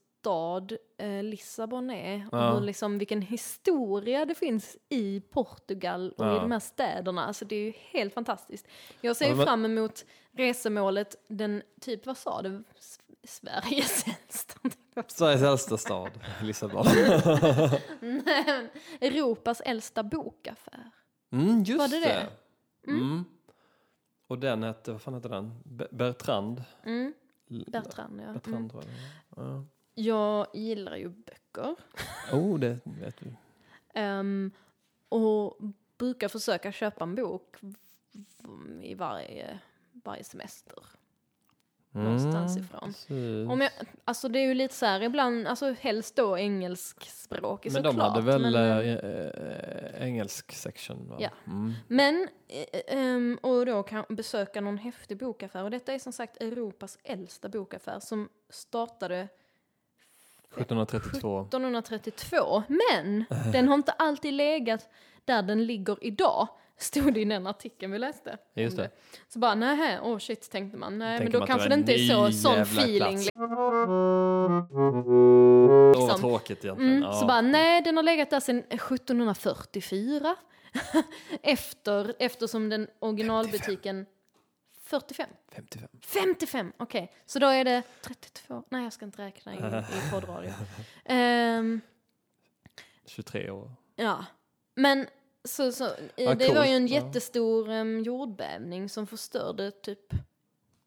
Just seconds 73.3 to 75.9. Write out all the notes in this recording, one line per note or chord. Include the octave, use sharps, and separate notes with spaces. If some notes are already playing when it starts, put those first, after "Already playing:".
A#3
A#3
B3
A#3
F#3
F3
C#3
B2
B2
C#3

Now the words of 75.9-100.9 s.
Åh, liksom. tråkigt egentligen. Mm, Ja. Så bara, nej, den har legat där sedan 1744. Efter, eftersom den originalbutiken 45? 55. 55, okej. Så då är det 32, nej jag ska inte räkna i, i poddradio. Ehm, 23 år. ja, men så, så, Ja, det var ju en jättestor em, jordbävning som förstörde typ